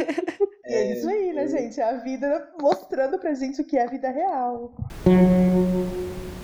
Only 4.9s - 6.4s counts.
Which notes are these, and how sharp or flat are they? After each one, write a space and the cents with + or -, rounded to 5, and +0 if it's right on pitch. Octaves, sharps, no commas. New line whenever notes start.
F#3 -20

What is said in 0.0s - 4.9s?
E é isso aí, né, gente? É a vida mostrando pra gente o que é a vida real.